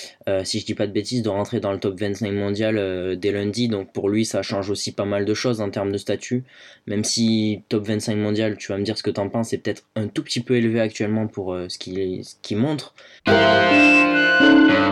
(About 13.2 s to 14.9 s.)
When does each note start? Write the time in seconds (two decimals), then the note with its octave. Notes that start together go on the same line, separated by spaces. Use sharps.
13.27 E4 F4 G4 A#4 C5 F#6
13.45 E5
13.71 D4 E7
14.14 F#6
14.40 C#4 D#4 A4
14.69 G2 C#5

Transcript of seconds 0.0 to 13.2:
euh, si je dis pas de bêtises, de rentrer dans le top 25 mondial euh, dès lundi. Donc pour lui, ça change aussi pas mal de choses en termes de statut. Même si top 25 mondial, tu vas me dire ce que t'en penses, c'est peut-être un tout petit peu élevé actuellement pour ce qu'il montre.